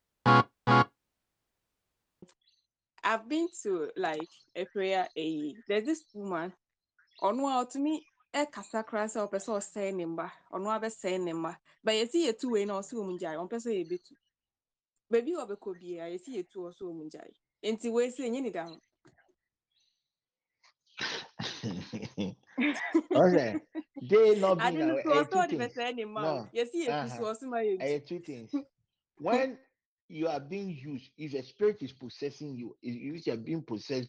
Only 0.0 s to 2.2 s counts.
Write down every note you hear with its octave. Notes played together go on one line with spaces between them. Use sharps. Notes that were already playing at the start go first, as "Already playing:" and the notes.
B2 G#3 C#4 F4
B2 G#3 C#4 F4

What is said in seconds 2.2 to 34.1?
I've been to like a prayer. A there's this woman. On to me, ɛkasa koraa sɛ ɔpɛ sɛ ɔsɛe ne mba ɔno abɛsɛe ne mba ba yɛsi yɛtu wei na ɔsɛ ɔmu gyae ɔmpɛ sɛ yɛbɛtu baabi a ɔbɛkɔ biara yɛsi yɛtu ɔsɛ ɔmu gyae nti wei sɛ ɛnyɛ ne da ho Ɔsɛ they not being aware. ɛyɛ two things. No. man. Yes, he is ɛyɛ two things. When you are being used, if a spirit is possessing you, if you are being possessed